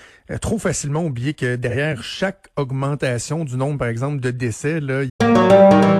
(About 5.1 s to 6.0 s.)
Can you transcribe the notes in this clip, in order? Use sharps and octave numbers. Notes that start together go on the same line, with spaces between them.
A#3
F#3
G3
D#3
E3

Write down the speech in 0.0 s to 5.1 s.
trop facilement oublier que derrière chaque augmentation du nombre, par exemple, de décès, là, il